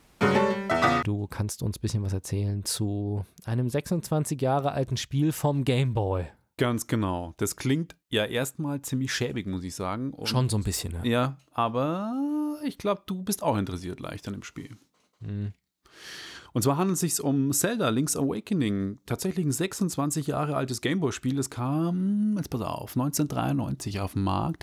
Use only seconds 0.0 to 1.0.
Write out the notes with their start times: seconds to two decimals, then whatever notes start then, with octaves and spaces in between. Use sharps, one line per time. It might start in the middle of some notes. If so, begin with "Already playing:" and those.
0.21 G2 C#3 F#3 G#3
0.35 G3 G#3 A4 C#5
0.50 G3
0.70 E2 E5
0.82 E2 C#3 F4 D6 D#6 B6